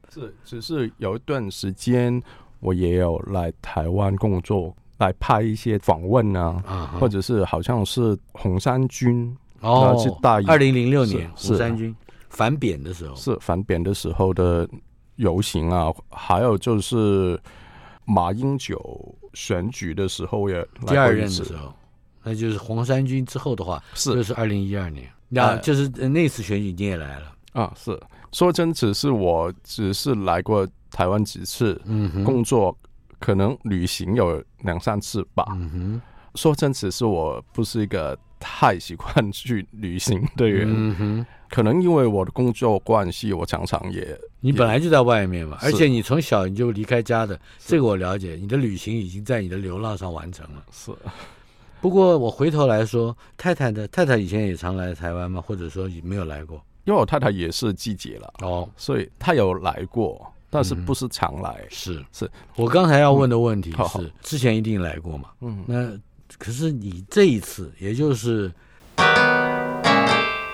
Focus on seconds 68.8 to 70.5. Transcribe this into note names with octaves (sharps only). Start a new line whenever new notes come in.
D#3 F#3 G4 B4
B3
A#2 C#3 G#3 A#3 C#5 E5
G4 A4 C5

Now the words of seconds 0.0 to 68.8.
是，只是有一段时间我也有来台湾工作，来拍一些访问啊，啊或者是好像是红三军哦，是大二零零六年红三军反扁的时候，是反扁的时候的游行啊，还有就是马英九选举的时候也第二任的时候，那就是红三军之后的话，是。就是二零一二年。啊，就是那次选举你也来了啊？是说真，只是我只是来过台湾几次，嗯，工作可能旅行有两三次吧。嗯哼，说真，只是我不是一个太喜欢去旅行的人。嗯哼，可能因为我的工作关系，我常常也你本来就在外面嘛，而且你从小你就离开家的，这个我了解。你的旅行已经在你的流浪上完成了。是。不过我回头来说，太太的太太以前也常来台湾吗？或者说没有来过？因为我太太也是季节了哦，所以她有来过，但是不是常来。嗯、是是，我刚才要问的问题是，嗯、之前一定来过嘛？嗯，那可是你这一次，也就是